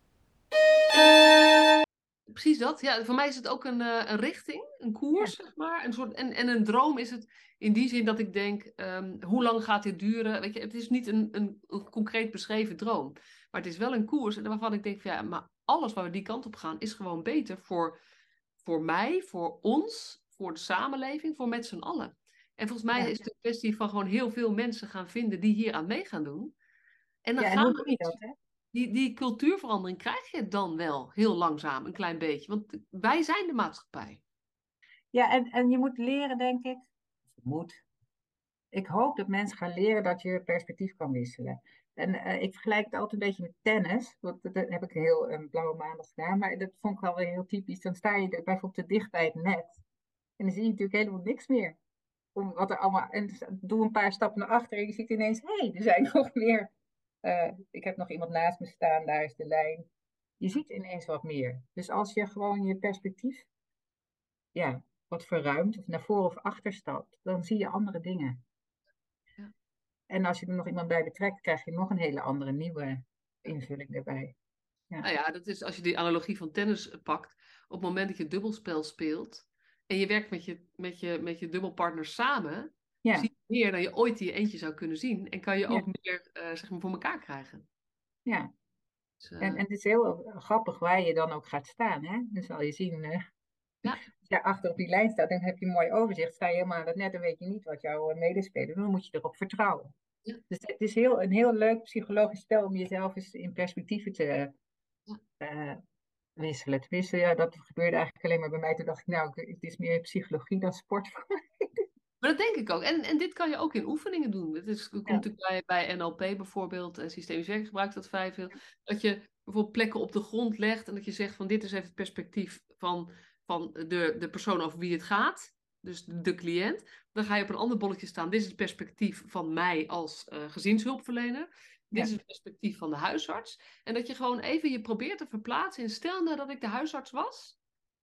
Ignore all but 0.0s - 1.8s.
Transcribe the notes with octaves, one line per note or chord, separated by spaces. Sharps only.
D#5
D#4 A5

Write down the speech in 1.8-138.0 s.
Precies dat. Ja, voor mij is het ook een, uh, een richting, een koers, zeg maar. Een soort, en, en een droom is het in die zin dat ik denk, um, hoe lang gaat dit duren? Weet je, het is niet een, een, een, concreet beschreven droom. Maar het is wel een koers waarvan ik denk, van, ja, maar alles waar we die kant op gaan, is gewoon beter voor, voor mij, voor ons, voor de samenleving, voor met z'n allen. En volgens mij is het een kwestie van gewoon heel veel mensen gaan vinden die hier aan mee gaan doen. En dan ja, gaan we dat, hè? Die, die cultuurverandering krijg je dan wel heel langzaam, een klein beetje. Want wij zijn de maatschappij. Ja, en, en je moet leren, denk ik. Moet. Ik hoop dat mensen gaan leren dat je perspectief kan wisselen. En uh, ik vergelijk het altijd een beetje met tennis. Want dat heb ik heel een blauwe maandag gedaan. Maar dat vond ik wel weer heel typisch. Dan sta je bijvoorbeeld te dicht bij het net. En dan zie je natuurlijk helemaal niks meer. Om wat er allemaal, en doe een paar stappen naar achter en je ziet ineens, hé, hey, er zijn nog meer. Uh, ik heb nog iemand naast me staan, daar is de lijn. Je ziet ineens wat meer. Dus als je gewoon je perspectief ja, wat verruimt, of naar voren of achter stapt, dan zie je andere dingen. En als je er nog iemand bij betrekt, krijg je nog een hele andere nieuwe invulling erbij. Ja. Nou ja, dat is als je die analogie van tennis pakt. Op het moment dat je dubbelspel speelt en je werkt met je, met je, met je dubbelpartner samen, zie je meer dan je ooit in je eentje zou kunnen zien. En kan je ook meer uh, zeg maar voor elkaar krijgen. Ja. Dus, uh... en, en het is heel grappig waar je dan ook gaat staan. Hè? Dan zal je zien, uh, ja. als je achter op die lijn staat, dan heb je een mooi overzicht. Sta je helemaal aan het net, dan weet je niet wat jouw medespeler doet. Dan moet je erop vertrouwen. Ja. Dus het is heel, een heel leuk psychologisch spel om jezelf eens in perspectieven te uh, wisselen. Tenminste, ja, dat gebeurde eigenlijk alleen maar bij mij. Toen dacht ik, nou, het is meer psychologie dan sport voor mij. Maar dat denk ik ook. En, en dit kan je ook in oefeningen doen. Het is, komt natuurlijk bij, bij NLP bijvoorbeeld, en systemisch werk gebruikt dat vrij veel. Dat je bijvoorbeeld plekken op de grond legt en dat je zegt van dit is even het perspectief van, van de, de persoon over wie het gaat dus de cliënt. Dan ga je op een ander bolletje staan. Dit is het perspectief van mij als uh, gezinshulpverlener. Dit is het perspectief van de huisarts. En dat je gewoon even je probeert te verplaatsen. En stel nou dat ik de huisarts was.